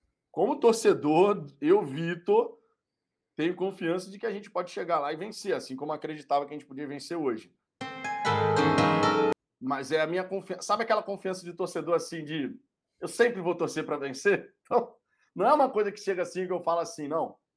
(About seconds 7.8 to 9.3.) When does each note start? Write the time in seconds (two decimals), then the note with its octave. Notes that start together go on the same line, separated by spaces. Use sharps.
7.81 C4
8.04 G#5
8.25 G#2 D#3 A4 F#5 B5
8.56 E2 G#2 C#4 C5
8.78 F#3 G#3 B3 D#4 F4
9.03 A4 A#4 D#5